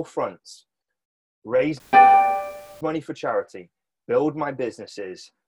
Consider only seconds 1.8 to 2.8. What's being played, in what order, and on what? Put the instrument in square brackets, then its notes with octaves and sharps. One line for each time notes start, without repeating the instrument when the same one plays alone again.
[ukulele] B4 D5 G5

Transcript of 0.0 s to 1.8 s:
fronts, raise